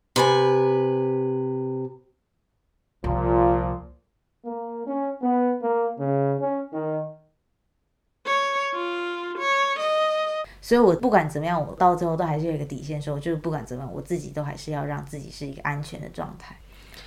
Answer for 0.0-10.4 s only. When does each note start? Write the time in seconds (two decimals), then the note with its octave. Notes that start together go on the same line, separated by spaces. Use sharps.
0.16 C3 B4 G#5
3.04 C2 A#2 F3
4.45 A#3
4.87 C#4
5.21 B3
5.62 A#3
5.99 C#3
6.39 C#4
6.72 D#3
8.26 C#5
8.75 F4
9.39 C#5
9.80 D#5